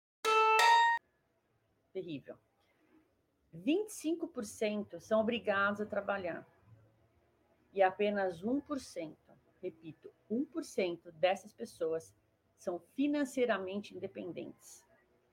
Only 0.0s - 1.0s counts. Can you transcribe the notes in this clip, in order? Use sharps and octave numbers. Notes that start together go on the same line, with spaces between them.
A4
A#5